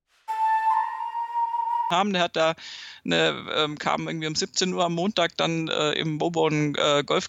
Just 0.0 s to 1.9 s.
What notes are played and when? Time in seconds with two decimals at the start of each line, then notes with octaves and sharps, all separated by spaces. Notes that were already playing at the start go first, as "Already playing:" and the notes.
0.28 A5
0.70 C6
0.73 A#5